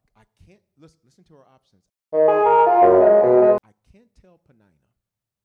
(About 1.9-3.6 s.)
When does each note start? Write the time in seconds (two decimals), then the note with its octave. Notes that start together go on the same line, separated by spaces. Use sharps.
2.13 D#3
2.27 G#4
2.45 A#4
2.66 F4
2.81 F#2
2.99 G#3
3.23 B2
3.41 G#3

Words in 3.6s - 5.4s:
I can't tell Penina,